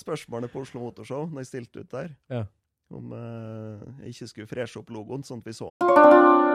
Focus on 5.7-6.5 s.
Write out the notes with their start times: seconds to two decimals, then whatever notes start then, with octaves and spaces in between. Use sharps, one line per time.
5.81 F4
5.88 C#5
5.96 D4
6.04 C4
6.11 F4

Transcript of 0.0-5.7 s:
spørsmålet på Oslo Motorshow når jeg stilte ut der, Ja. om eh, jeg ikke skulle freshe opp logoen sånn at vi så